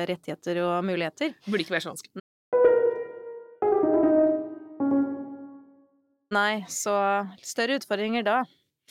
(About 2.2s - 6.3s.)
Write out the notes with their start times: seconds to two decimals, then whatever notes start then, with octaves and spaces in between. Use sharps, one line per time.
2.53 B4
2.64 A#4
3.62 G#4
3.72 G4
3.83 D#4
3.93 E4
4.03 D#4
4.80 C#4
4.91 C#4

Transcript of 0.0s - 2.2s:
rettigheter og muligheter. Det burde ikke være så vanskelig.